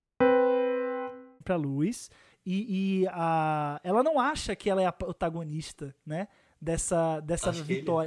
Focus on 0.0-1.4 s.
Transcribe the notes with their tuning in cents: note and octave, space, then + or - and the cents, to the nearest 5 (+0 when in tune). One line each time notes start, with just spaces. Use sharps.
C4 +0 B4 +0